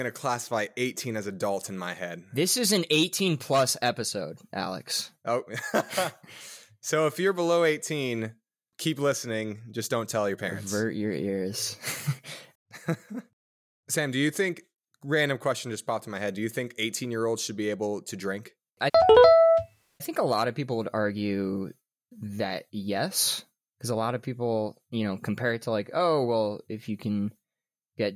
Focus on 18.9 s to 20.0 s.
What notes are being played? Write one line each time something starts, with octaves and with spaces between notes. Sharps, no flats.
E5
F#5
A4
B4
E5